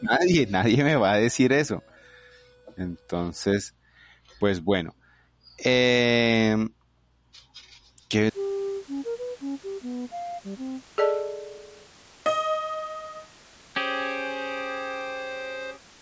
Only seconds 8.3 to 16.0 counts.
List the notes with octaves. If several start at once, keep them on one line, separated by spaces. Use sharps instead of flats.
G4
C#4
A#4
B4
C#4
G4
B3
F5
G3
C4
G#4 A4 D5 D#5 A5
D#5
C#4 G4 G#4 C5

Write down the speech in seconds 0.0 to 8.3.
nadie, nadie me va a decir eso. Entonces, pues bueno. Eh, ¿Qué